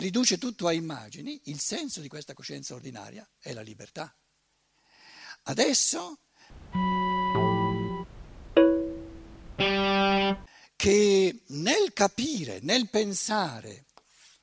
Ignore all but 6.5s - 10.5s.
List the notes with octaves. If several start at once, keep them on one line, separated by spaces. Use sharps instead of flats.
F#3 B5
A2 F3 G4
E4 B4 C#5
G3